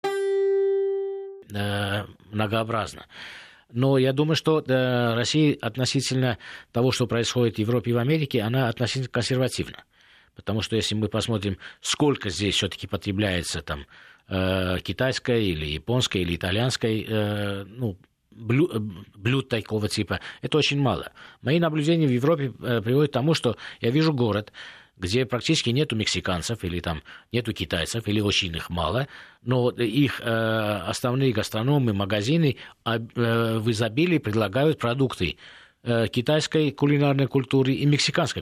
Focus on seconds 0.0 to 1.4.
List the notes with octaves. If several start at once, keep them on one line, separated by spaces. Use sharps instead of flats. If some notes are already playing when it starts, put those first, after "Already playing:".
G4